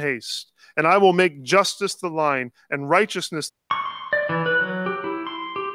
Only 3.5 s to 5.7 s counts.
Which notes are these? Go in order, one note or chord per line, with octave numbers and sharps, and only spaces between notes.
C#6
C6
D5
E3
B4
F#3
G4
E4
C6
G4